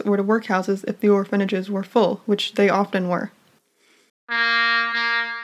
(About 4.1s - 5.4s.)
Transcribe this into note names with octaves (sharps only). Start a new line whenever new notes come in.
A#3
A#3